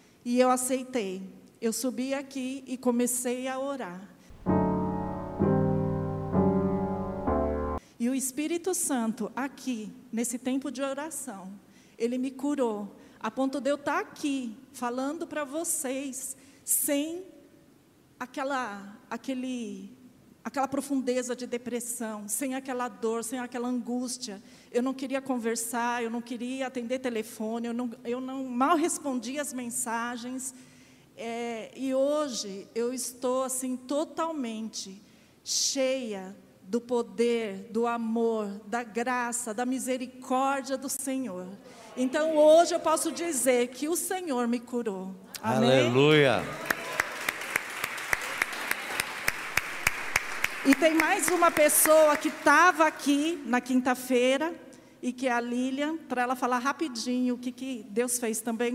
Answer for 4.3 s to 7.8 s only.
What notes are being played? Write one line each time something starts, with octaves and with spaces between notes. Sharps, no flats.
F#2 D3 A3 D#4
G2 D#3 G3 C4
F#2 D3 G3
D2 D3 A3 C4